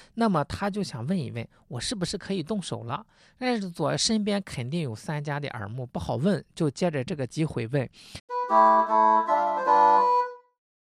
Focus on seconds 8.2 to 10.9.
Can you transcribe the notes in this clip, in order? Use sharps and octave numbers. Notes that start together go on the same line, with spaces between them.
B4
A3 E4 G4
A3 E4 A4
G3 D4 F4 E5
F5
E5
C5
G3 D4 F4 B4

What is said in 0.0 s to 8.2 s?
那么他就想问一问，我是不是可以动手了？但是左身边肯定有三家的耳目，不好问，就借着这个机会问，